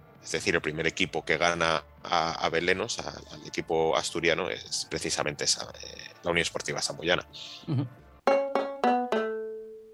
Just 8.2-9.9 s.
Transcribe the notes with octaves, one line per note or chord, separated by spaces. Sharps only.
C#4
C#4
B3
A3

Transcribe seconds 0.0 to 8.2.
Es decir, el primer equipo que gana a, Belenos, al equipo asturiano, es precisamente esa, eh, la Unión Esportiva Samboyana.